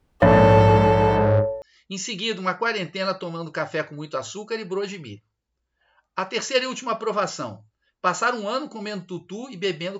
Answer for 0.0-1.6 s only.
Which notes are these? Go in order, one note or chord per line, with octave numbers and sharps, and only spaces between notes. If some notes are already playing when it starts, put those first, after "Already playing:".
A#1 G#2 A4 C#5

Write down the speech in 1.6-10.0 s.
em seguida, uma quarentena tomando café com muito açúcar e broa de milho. A terceira e última aprovação: passar um ano comendo tutu e bebendo